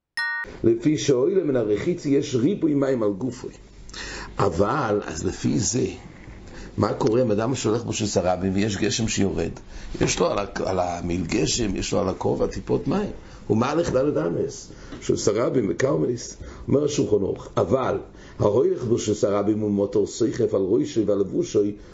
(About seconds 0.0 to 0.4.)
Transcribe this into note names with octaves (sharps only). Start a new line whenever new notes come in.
A#5 D6 F#6 A#6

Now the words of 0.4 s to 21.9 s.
לפי שאוילה מן הרחיצי יש ריבוי מים על גופוי. אבל, אז לפי זה, מה קורה עם אדם שהולך בו של סרבים ויש גשם שיורד? יש לו על, על המיל גשם, יש לו על הכובע טיפות מים. הוא מהלך דלת אמס, של סרבים וקרמליס, אומר השולחן ערוך. אבל, ההוילך בו של סרבים ומוטור סייחף על רוישוי ועל לבושוי,